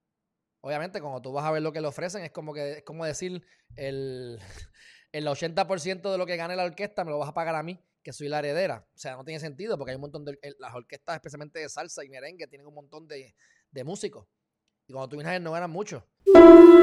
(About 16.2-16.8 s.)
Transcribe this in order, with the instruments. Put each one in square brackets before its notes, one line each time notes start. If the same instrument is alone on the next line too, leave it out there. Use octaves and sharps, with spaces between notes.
[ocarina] G4
[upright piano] E4 [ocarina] F4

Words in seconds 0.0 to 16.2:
Obviamente, cuando tú vas a ver lo que le ofrecen, es como que es como decir el, el 80% de lo que gane la orquesta me lo vas a pagar a mí que soy la heredera. O sea, no tiene sentido porque hay un montón de. Las orquestas, especialmente de salsa y merengue, tienen un montón de, músicos. Y cuando tú vienes a no ganan mucho.